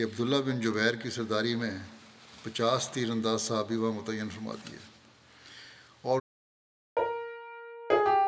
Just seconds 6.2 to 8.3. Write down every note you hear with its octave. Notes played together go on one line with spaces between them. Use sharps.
A#4
G#4
G4